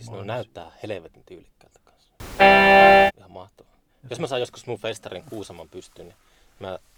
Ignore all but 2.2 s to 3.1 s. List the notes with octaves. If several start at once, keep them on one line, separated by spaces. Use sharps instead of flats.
C3 E3 G3
F4